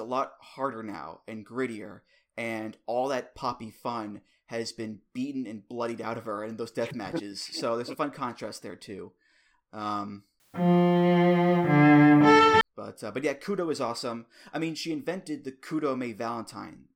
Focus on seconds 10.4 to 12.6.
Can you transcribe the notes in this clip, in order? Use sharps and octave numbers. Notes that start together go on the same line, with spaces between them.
F3
D3
A4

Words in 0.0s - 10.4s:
lot harder now and grittier, and all that poppy fun has been beaten and bloodied out of her in those death matches. so there's a fun contrast there too. Um,